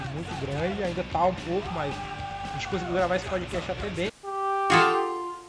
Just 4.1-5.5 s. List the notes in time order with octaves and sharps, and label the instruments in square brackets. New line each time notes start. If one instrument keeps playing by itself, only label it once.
[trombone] G4
[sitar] F4 [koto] F#4 G#4 A4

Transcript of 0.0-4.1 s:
muito grande, ainda tá um pouco, mas a gente conseguiu gravar esse podcast até bem,